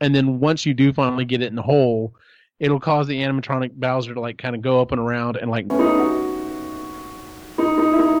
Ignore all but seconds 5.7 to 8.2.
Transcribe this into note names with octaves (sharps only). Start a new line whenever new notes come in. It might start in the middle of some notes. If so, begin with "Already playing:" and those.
Already playing: A3 B3 C#4
D#4
F#4
D#4
D#4
E4
D#4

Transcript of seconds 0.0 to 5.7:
And then once you do finally get it in the hole, it'll cause the animatronic Bowser to like kind of go up and around and like